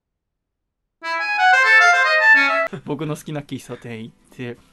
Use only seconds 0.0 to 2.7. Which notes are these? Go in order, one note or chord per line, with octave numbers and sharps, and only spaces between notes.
E4
G#5
F#5
C5
A4
F5
C5
D#5
A5
C#4
E5